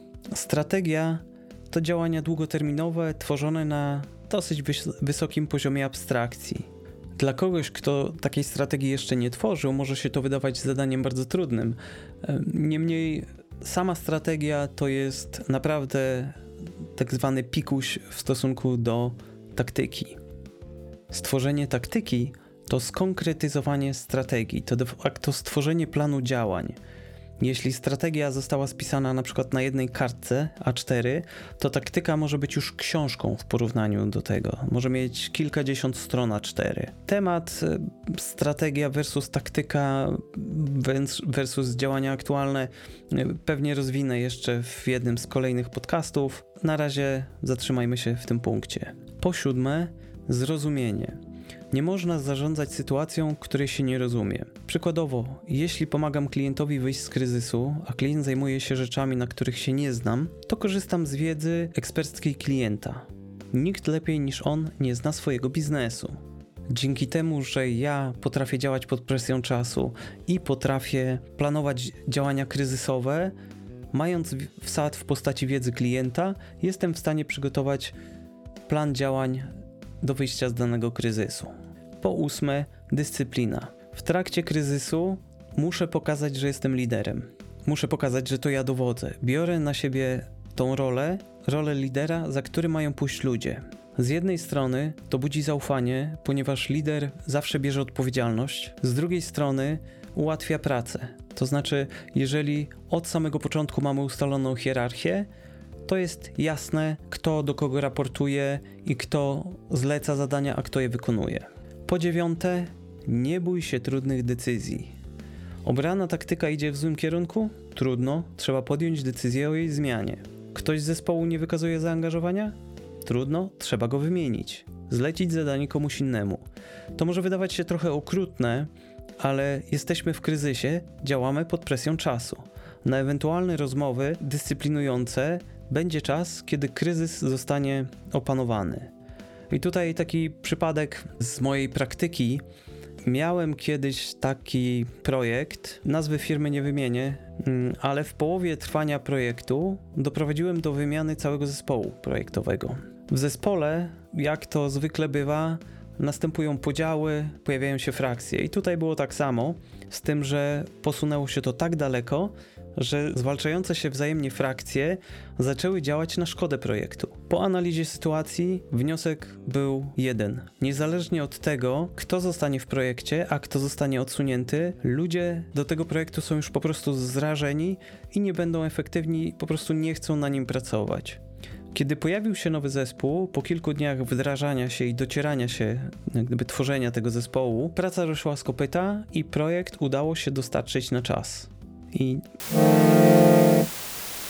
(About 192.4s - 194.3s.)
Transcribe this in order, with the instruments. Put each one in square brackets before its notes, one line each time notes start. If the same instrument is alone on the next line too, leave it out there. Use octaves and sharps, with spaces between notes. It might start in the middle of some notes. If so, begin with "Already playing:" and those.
[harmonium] D#3 F3 A3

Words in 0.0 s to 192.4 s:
Strategia to działania długoterminowe tworzone na dosyć wys wysokim poziomie abstrakcji. Dla kogoś, kto takiej strategii jeszcze nie tworzył, może się to wydawać zadaniem bardzo trudnym. Niemniej sama strategia to jest naprawdę tak zwany pikuś w stosunku do taktyki. Stworzenie taktyki to skonkretyzowanie strategii, to de facto stworzenie planu działań. Jeśli strategia została spisana na przykład na jednej kartce A4, to taktyka może być już książką w porównaniu do tego. Może mieć kilkadziesiąt stron A4. Temat e, strategia versus taktyka versus działania aktualne e, pewnie rozwinę jeszcze w jednym z kolejnych podcastów. Na razie zatrzymajmy się w tym punkcie. Po siódme, zrozumienie. Nie można zarządzać sytuacją, której się nie rozumie. Przykładowo, jeśli pomagam klientowi wyjść z kryzysu, a klient zajmuje się rzeczami, na których się nie znam, to korzystam z wiedzy eksperckiej klienta. Nikt lepiej niż on nie zna swojego biznesu. Dzięki temu, że ja potrafię działać pod presją czasu i potrafię planować działania kryzysowe, mając wsad w postaci wiedzy klienta, jestem w stanie przygotować plan działań do wyjścia z danego kryzysu. Po ósme, dyscyplina. W trakcie kryzysu muszę pokazać, że jestem liderem. Muszę pokazać, że to ja dowodzę. Biorę na siebie tą rolę, rolę lidera, za który mają pójść ludzie. Z jednej strony to budzi zaufanie, ponieważ lider zawsze bierze odpowiedzialność, z drugiej strony ułatwia pracę. To znaczy, jeżeli od samego początku mamy ustaloną hierarchię, to jest jasne, kto do kogo raportuje i kto zleca zadania, a kto je wykonuje. Po dziewiąte, nie bój się trudnych decyzji. Obrana taktyka idzie w złym kierunku? Trudno, trzeba podjąć decyzję o jej zmianie. Ktoś z zespołu nie wykazuje zaangażowania? Trudno, trzeba go wymienić. Zlecić zadanie komuś innemu. To może wydawać się trochę okrutne, ale jesteśmy w kryzysie, działamy pod presją czasu. Na ewentualne rozmowy dyscyplinujące będzie czas, kiedy kryzys zostanie opanowany. I tutaj taki przypadek z mojej praktyki. Miałem kiedyś taki projekt, nazwy firmy nie wymienię, mm, ale w połowie trwania projektu doprowadziłem do wymiany całego zespołu projektowego. W zespole, jak to zwykle bywa, następują podziały, pojawiają się frakcje. I tutaj było tak samo, z tym, że posunęło się to tak daleko, że zwalczające się wzajemnie frakcje zaczęły działać na szkodę projektu. Po analizie sytuacji wniosek był jeden. Niezależnie od tego, kto zostanie w projekcie, a kto zostanie odsunięty, ludzie do tego projektu są już po prostu zrażeni i nie będą efektywni, po prostu nie chcą na nim pracować. Kiedy pojawił się nowy zespół, po kilku dniach wdrażania się i docierania się, gdyby tworzenia tego zespołu, praca ruszyła z kopyta i projekt udało się dostarczyć na czas. I